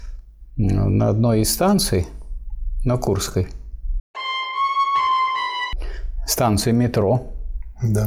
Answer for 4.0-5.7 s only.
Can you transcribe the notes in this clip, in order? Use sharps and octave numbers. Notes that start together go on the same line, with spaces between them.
C6
C#6
C6
B5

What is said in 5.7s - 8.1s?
станции метро, да.